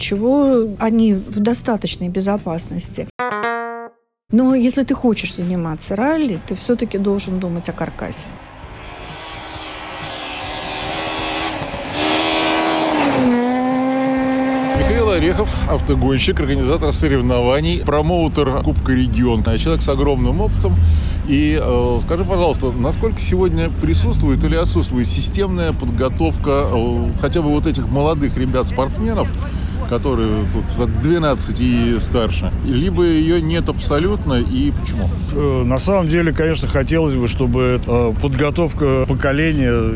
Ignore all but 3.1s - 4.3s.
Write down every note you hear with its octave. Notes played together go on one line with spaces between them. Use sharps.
B3
G#3
A#3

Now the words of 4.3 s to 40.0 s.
Но если ты хочешь заниматься ралли, ты все-таки должен думать о каркасе. Орехов, автогонщик, организатор соревнований, промоутер Кубка Регион. Человек с огромным опытом. И э, скажи, пожалуйста, насколько сегодня присутствует или отсутствует системная подготовка э, хотя бы вот этих молодых ребят-спортсменов, которые тут от 12 и старше, либо ее нет абсолютно, и почему? Э, на самом деле, конечно, хотелось бы, чтобы э, подготовка поколения